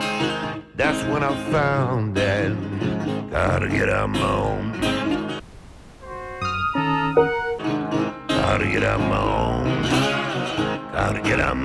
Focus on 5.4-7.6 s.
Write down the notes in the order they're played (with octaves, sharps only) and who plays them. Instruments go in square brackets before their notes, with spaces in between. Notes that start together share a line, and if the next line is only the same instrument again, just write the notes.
[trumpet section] F#4 C5
[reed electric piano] F#2 [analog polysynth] D#6 F6
[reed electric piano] D#3 C#4 [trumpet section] A4 A5 A#5
[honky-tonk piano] A#4 [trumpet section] F#5